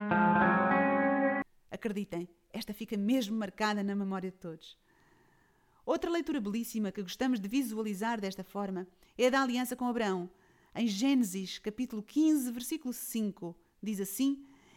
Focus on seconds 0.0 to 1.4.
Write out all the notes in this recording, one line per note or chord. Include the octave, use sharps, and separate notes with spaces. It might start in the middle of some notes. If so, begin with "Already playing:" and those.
Already playing: G#3
F3 G#3
F3
F#3 C4
C#4 F#4
C4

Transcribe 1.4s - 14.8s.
Acreditem, esta fica mesmo marcada na memória de todos. Outra leitura belíssima que gostamos de visualizar desta forma é a da aliança com Abraão. Em Gênesis, capítulo 15, versículo 5, diz assim: